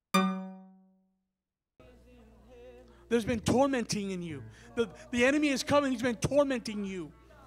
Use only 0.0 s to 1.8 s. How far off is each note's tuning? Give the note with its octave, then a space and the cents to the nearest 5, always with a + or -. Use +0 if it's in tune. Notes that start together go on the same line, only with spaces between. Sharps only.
F#3 +35 D6 +35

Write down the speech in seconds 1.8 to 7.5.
There's been tormenting in you. The, the enemy is coming, he's been tormenting you